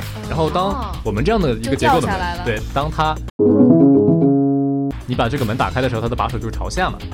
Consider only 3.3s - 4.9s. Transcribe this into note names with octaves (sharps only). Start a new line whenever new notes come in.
G#2 G#3
B3
G#2 G#3
C#4
B2 B3
E3 E4
C#3 C#4
G#2 G#3
E3
C#3